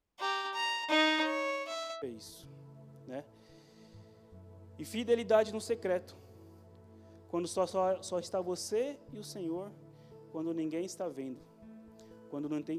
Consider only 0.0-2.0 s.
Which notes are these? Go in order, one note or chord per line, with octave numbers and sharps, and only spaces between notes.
G4 A#5
A#5
D#4 D#5
C#5
E5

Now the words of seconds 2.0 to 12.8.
a isso, né? E fidelidade no secreto, quando só, só, só está você e o Senhor, quando ninguém está vendo, quando não tem,